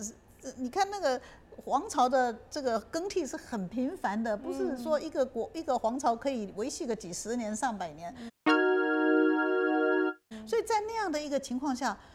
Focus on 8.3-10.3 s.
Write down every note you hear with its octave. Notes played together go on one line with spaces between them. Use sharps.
D#4 F#4 A#4 F6 G#6